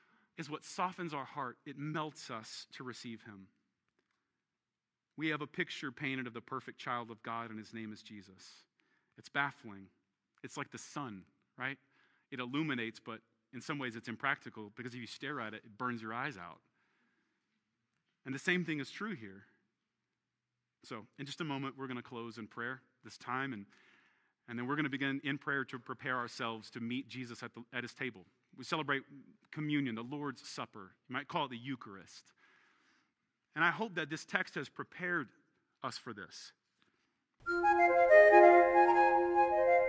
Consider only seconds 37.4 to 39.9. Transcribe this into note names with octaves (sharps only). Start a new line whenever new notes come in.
F4 F6
G#5
F4
F5
C5 F5
G#4 D#5
F4 G#5
F5
C5
F4 G#5
A#5
C5 G#5
F4
C5 G#5
D#5
C5
F5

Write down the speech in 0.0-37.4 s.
is what softens our heart, it melts us to receive Him we have a picture painted of the perfect child of God, and his name is Jesus. It's baffling. It's like the sun, right? It illuminates, but in some ways it's impractical because if you stare at it, it burns your eyes out. And the same thing is true here. So, in just a moment, we're going to close in prayer this time. And And then we're going to begin in prayer to prepare ourselves to meet Jesus at, the, at his table. We celebrate communion, the Lord's Supper. You might call it the Eucharist. And I hope that this text has prepared us for this.